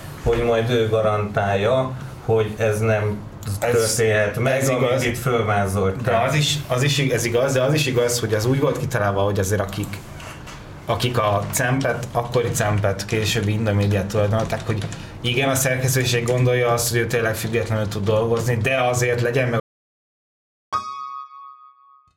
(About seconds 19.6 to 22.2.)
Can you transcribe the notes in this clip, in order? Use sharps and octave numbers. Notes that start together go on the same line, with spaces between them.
C#6 D#6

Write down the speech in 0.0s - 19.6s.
hogy majd ő garantálja, hogy ez nem történhet meg, ez amit igaz. itt fölvázolt. De az is, az is, ez igaz, de az is igaz, hogy az úgy volt kitalálva, hogy azért akik akik a cempet, akkori cempet, későbbi Indomédiát tulajdonolták, hogy igen, a szerkesztőség gondolja azt, hogy ő tényleg függetlenül tud dolgozni, de azért legyen meg